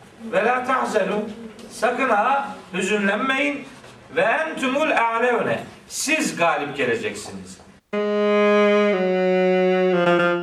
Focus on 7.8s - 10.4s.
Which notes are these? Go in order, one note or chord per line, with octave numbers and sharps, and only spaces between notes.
G#3
F#3
F3
F3
F3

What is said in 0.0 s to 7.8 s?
Ve la tahzenu sakın ha hüzünlenmeyin ve entumul a'levne siz galip geleceksiniz.